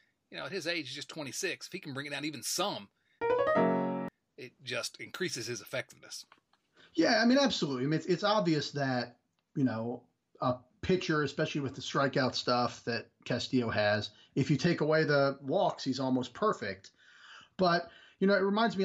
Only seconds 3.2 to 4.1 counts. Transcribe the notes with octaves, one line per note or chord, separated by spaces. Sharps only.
A#4
B4
C#5
D#5
C#3 F#3 A#3 C#4 E5